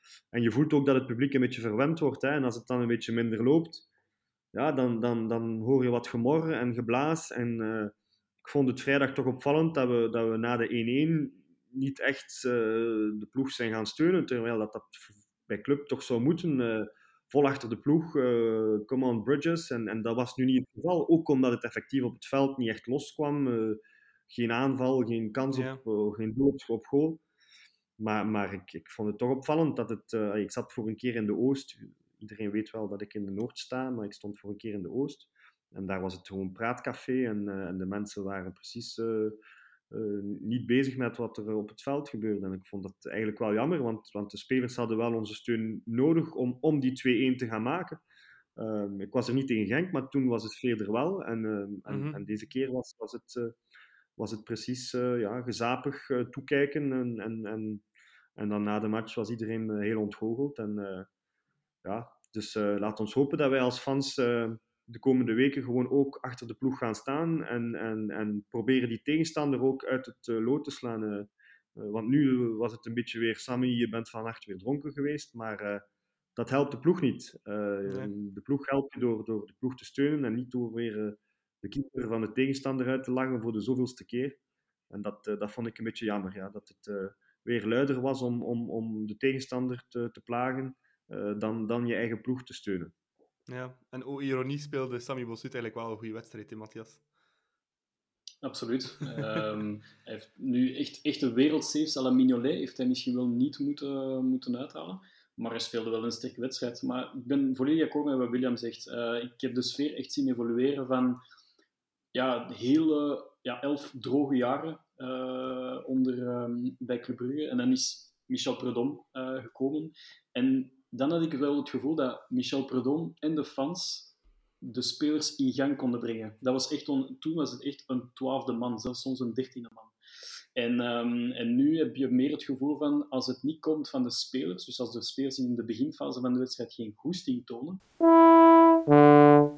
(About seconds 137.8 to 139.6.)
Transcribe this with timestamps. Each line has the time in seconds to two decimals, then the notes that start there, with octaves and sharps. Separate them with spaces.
138.01 E4
138.88 D3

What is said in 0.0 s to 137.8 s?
En je voelt ook dat het publiek een beetje verwend wordt. Hè? En als het dan een beetje minder loopt, ja, dan, dan, dan hoor je wat gemor en geblaas. En uh, ik vond het vrijdag toch opvallend dat we, dat we na de 1-1 niet echt uh, de ploeg zijn gaan steunen, terwijl dat, dat bij club toch zou moeten. Uh, vol achter de ploeg, come on Bridges. En, en dat was nu niet het geval, ook omdat het effectief op het veld niet echt loskwam. geen aanval, geen kans Ja. op, geen doel op, op goal. Maar, maar ik, ik vond het toch opvallend dat het... eh, ik zat voor een keer in de Oost. Iedereen weet wel dat ik in de Noord sta, maar ik stond voor een keer in de Oost. En daar was het gewoon praatcafé en, eh, en de mensen waren precies eh, niet bezig met wat er op het veld gebeurde. En ik vond dat eigenlijk wel jammer, want, want de spelers hadden wel onze steun nodig om, om die 2-1 te gaan maken. Ehm, ik was er niet tegen Genk, maar toen was het veerder wel. En, ehm, Mhm. en deze keer was, was het... was het precies eh, ja, gezapig eh, toekijken. En, en, en, en dan na de match was iedereen eh, heel ontgoocheld. En, ja, dus laat ons hopen dat wij als fans de komende weken gewoon ook achter de ploeg gaan staan. En, en, en proberen die tegenstander ook uit het lood te slaan. want nu was het een beetje weer, Sammy, je bent vannacht weer dronken geweest. Maar dat helpt de ploeg niet. Nee. De ploeg helpt je door, door de ploeg te steunen en niet door weer... de keeper van de tegenstander uit te lachen voor de zoveelste keer. En dat, eh, dat vond ik een beetje jammer, ja, dat het eh, weer luider was om, om, om de tegenstander te, te plagen eh, dan, dan je eigen ploeg te steunen. Ja, en o ironie speelde Sammy Bossut eigenlijk wel een goede wedstrijd, hè, Matthias? Absoluut. Ehm, hij heeft nu echt, echt een wereldsaves à la Mignolet heeft hij misschien wel niet moeten, moeten uithalen. Maar hij speelde wel een sterke wedstrijd. Maar ik ben volledig akkoord met wat William zegt. Eh, ik heb de sfeer echt zien evolueren van ja, hele ja, elf droge jaren eh, onder, ehm, bij Club. En dan is Michel Predom eh, gekomen. En dan had ik wel het gevoel dat Michel Predom en de fans de spelers in gang konden brengen. Dat was echt toen was het echt een twaalfde man, zelfs soms een dertiende man. En, ehm, en nu heb je meer het gevoel van, als het niet komt van de spelers, dus als de spelers in de beginfase van de wedstrijd geen goesting tonen